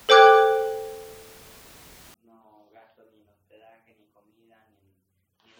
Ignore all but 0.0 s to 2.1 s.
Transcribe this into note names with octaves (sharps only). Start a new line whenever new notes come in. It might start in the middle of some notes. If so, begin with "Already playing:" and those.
A4 C5 G5 D6 F#6 G#6